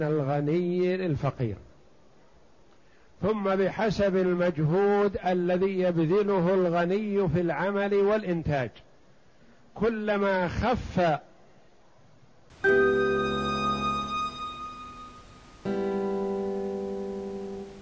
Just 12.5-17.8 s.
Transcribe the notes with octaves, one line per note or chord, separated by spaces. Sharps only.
C#2 B3 E4 G4 D#6 G6
G3 G#3 B3 E4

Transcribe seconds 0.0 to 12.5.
الغني للفقير ثم بحسب المجهود الذي يبذله الغني في العمل والإنتاج. كلما خف